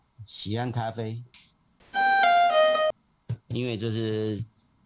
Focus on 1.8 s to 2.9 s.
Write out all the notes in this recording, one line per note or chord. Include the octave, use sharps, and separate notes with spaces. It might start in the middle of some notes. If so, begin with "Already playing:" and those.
G5
F5
D#5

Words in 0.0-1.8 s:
喜欢咖啡，